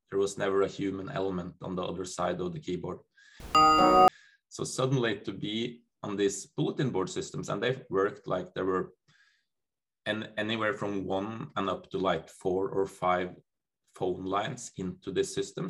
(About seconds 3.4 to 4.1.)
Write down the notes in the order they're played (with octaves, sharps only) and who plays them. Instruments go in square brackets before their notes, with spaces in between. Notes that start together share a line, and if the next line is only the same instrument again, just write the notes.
[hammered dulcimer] D#3 [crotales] D#6
[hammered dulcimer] F#3 B3 D#4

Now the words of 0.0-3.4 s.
There was never a human element on the other side of the keyboard.